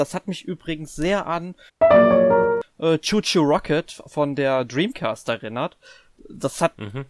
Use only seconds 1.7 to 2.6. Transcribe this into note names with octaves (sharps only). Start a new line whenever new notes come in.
E5
A#1 A#2 F#3 A#3 D5
C#5
A#4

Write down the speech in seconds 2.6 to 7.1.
äh, Choo Choo Rocket von der Dreamcast erinnert, das hat mhm.